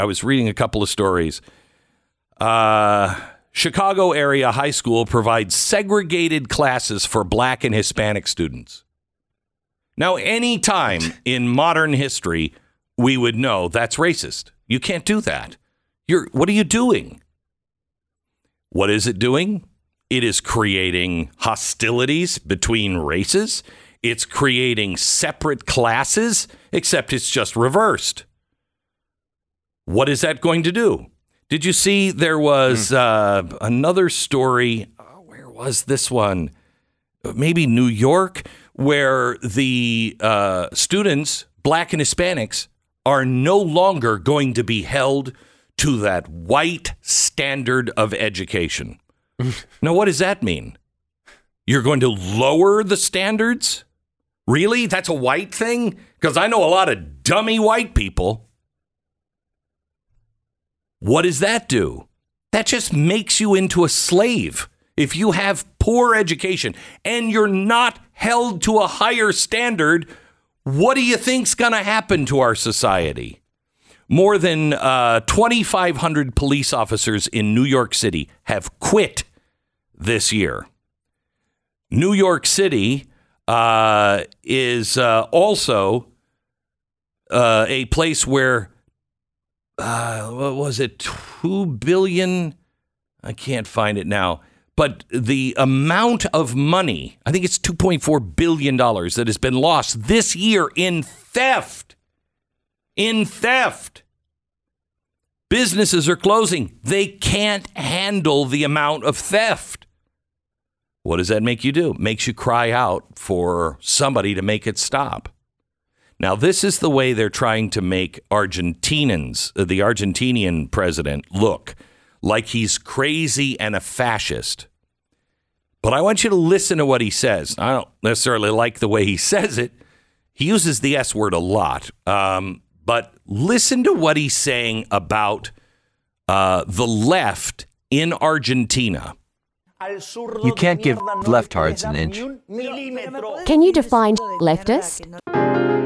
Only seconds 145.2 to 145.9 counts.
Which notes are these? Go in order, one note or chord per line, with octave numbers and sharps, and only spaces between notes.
F4
C3 F3 G#3 D4 G#4
F4
G#4